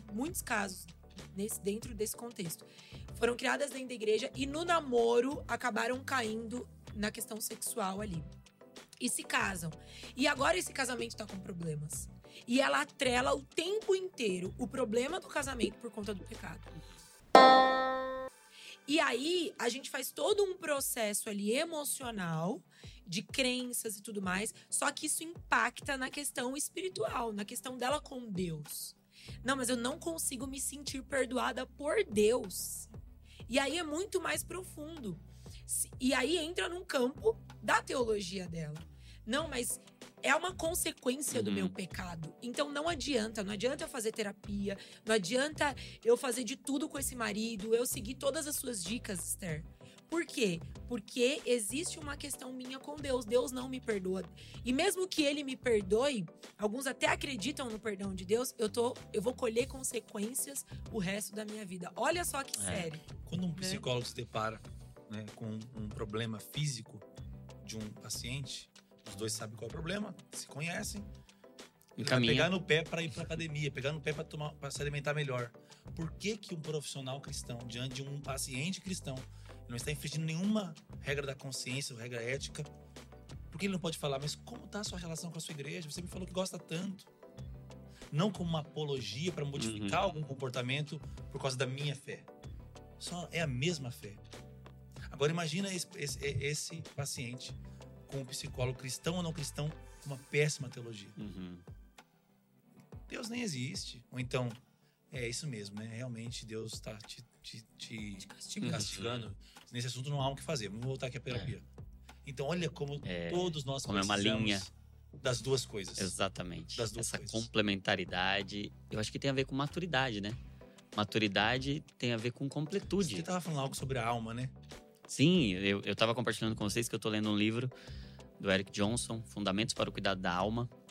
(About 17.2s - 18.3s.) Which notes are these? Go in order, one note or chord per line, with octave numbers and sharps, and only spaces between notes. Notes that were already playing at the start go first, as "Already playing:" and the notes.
C4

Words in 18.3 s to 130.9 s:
E aí, a gente faz todo um processo ali emocional, de crenças e tudo mais, só que isso impacta na questão espiritual, na questão dela com Deus. Não, mas eu não consigo me sentir perdoada por Deus. E aí é muito mais profundo. E aí entra num campo da teologia dela. Não, mas é uma consequência do Uhum. meu pecado. Então não adianta, não adianta eu fazer terapia, não adianta eu fazer de tudo com esse marido, eu seguir todas as suas dicas, Esther. Por quê? Porque existe uma questão minha com Deus. Deus não me perdoa. E mesmo que ele me perdoe, alguns até acreditam no perdão de Deus, eu tô, eu vou colher consequências o resto da minha vida. Olha só que É. sério. Quando um psicólogo se depara né, com um problema físico de um paciente, os dois sabem qual é o problema, se conhecem. Pegar no pé para ir para academia, pegar no pé para tomar, para se alimentar melhor. Por que que um profissional cristão diante de um paciente cristão ele não está infringindo nenhuma regra da consciência, ou regra ética? Por que ele não pode falar, mas como está a sua relação com a sua igreja? Você me falou que gosta tanto. Não como uma apologia para modificar algum comportamento por causa da minha fé. Só é a mesma fé. Agora imagina esse, esse, esse paciente com um psicólogo cristão ou não cristão com uma péssima teologia. Uhum. Deus nem existe. Ou então, é isso mesmo, né? Realmente Deus está te, te, te Te castigando. castigando. Nesse assunto não há o que fazer. Vamos voltar aqui à terapia. Então, olha como É, todos nós como é uma linha. das duas coisas. Exatamente. Das duas Essa coisas. complementaridade, eu acho que tem a ver com maturidade, né? Maturidade tem a ver com Você completude. estava falando algo sobre a alma, né? Sim, eu, eu tava compartilhando com vocês que eu tô lendo um livro do Eric Johnson, Fundamentos para o Cuidado da Alma.